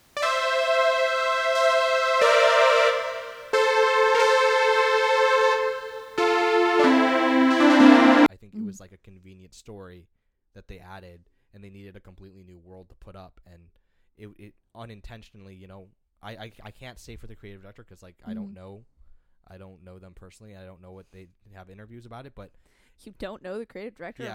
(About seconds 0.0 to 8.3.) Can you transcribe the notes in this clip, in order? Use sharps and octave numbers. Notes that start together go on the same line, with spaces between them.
D5
C5 E5
C5 E5
A#4 D5
A4 C5
A#4
A4 C5
F4 A4
D4
C4 E4
E4
D4
C4
A#3 D4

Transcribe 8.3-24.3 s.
I think it Mm-hmm. was like a convenient story that they added, and they needed a completely new world to put up, and it, it unintentionally, you know, I, I, I can't say for the creative director because like I Mm-hmm. don't know. I don't know them personally. I don't know what they have interviews about it, but You don't know the creative director Yeah.